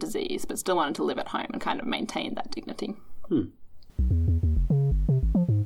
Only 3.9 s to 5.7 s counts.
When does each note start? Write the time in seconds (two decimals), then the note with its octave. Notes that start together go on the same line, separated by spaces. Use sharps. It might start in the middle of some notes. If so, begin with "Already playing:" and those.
3.99 B1
4.11 E2
4.28 E2
4.43 D#2
4.56 F1
4.70 C#3
4.91 G1
5.09 C3
5.23 G#1
5.35 F3
5.49 G#2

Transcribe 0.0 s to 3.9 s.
disease, but still wanted to live at home and kind of maintain that dignity.